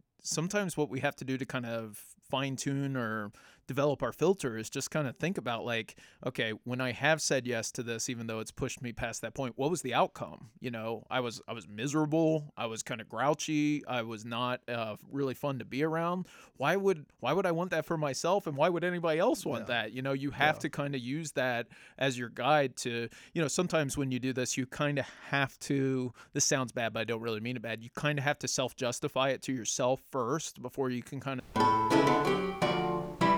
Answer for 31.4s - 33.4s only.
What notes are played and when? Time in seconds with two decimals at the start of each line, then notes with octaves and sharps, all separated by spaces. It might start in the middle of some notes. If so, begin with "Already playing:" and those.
31.56 A2 A4
31.90 C#3 E3 G#3 E4 A4
32.07 D3
32.25 F#3 G4
32.62 D2 F3 F#4 D5
33.21 E3 G3 E4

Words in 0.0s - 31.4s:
sometimes what we have to do to kind of fine tune or develop our filter is just kind of think about like okay when i have said yes to this even though it's pushed me past that point what was the outcome? You know i was i was miserable. I was kind of grouchy. I was not uh, really fun to be around. Why would why would i want that for myself? And why would anybody else want Yeah. that? You know you have Yeah. to kind of use that as your guide to you know sometimes when you do this you kind of have to this sounds bad but i don't really mean it bad. You kind of have to self justify it to yourself first before you can kind